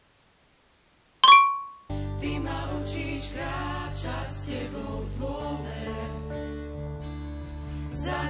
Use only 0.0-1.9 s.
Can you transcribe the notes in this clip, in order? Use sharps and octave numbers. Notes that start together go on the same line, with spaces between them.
C6 C#6 D7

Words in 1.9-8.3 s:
ty ma učíš kráčať s tebou dôver. Za